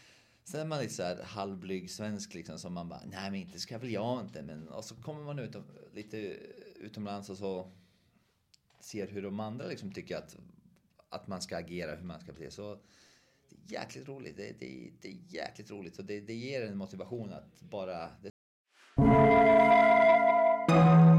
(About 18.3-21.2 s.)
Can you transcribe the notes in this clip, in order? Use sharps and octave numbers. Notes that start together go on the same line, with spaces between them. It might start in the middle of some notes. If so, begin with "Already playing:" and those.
C#3 A3 E5 F5 B5
E3 C#5 F#5 C6 D#6